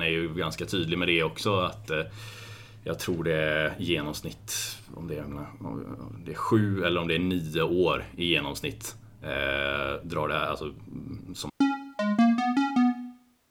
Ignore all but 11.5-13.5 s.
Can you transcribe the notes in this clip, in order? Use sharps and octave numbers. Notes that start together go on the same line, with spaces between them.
C#4
G#3
A#3
B3
C#4
B3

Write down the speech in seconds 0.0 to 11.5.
är ju ganska tydlig med det också. att Jag tror det är genomsnitt, om det är, om det är sju eller om det är nio år i genomsnitt. Eh, drar det här, alltså, som